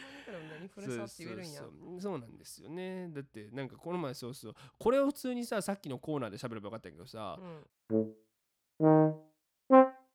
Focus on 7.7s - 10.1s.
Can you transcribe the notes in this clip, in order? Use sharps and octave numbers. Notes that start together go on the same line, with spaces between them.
A2
D#3
C4